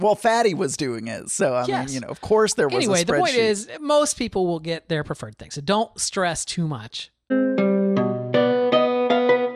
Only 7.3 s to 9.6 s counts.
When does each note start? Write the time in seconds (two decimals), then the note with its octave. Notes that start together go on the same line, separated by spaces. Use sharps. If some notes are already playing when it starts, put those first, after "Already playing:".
Already playing: G#3 C4
7.58 G3
7.97 B2
8.34 B3 D5
8.72 B3 D#5
9.10 B3 F5
9.29 B4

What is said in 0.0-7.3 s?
Well, Fatty was doing it, so I Yes. mean, you know, of course there was. anyway, the point is most people will get their preferred thing. So don't stress too much.